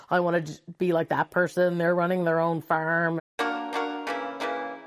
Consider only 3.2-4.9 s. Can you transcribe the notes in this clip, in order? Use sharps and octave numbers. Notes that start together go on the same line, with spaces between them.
A#3 D4 F#4 A#4
A#3 D4 F#4 A#4
C#3 E3 A#3 E4
C#3 E3 A#3 E4